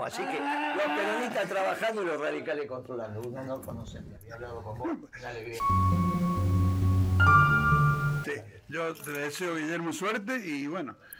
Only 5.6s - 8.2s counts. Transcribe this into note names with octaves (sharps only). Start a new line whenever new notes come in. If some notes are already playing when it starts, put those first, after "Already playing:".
Already playing: C#6
F#2
F3
F3
F#2
F#2
F#2
F#2
F6
D3 D6
D2
D3
D3